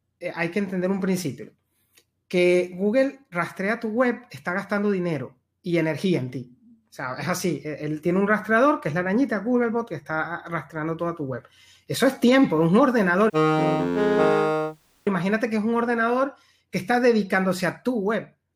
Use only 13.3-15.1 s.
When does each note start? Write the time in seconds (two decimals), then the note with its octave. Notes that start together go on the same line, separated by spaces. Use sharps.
13.34 D#3
13.55 F2
13.75 F2
13.96 G#3
14.17 D#3